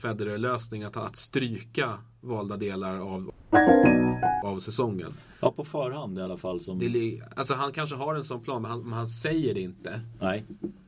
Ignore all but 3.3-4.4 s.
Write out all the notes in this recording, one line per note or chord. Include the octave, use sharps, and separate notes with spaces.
D#4 D5 F#5 G#6 A#6
C4 D4 A#4 B4 F5
B1 B2 D5 D#7
F#5 G#5